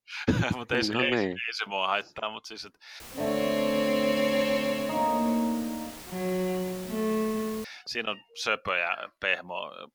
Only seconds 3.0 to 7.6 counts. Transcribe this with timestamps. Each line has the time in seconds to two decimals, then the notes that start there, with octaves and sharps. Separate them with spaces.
3.18 D3 A3 C4 C#5
4.89 A#3 D#4
6.08 F#3
6.86 A3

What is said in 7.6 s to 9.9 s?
siinä on söpöjä, pehmo,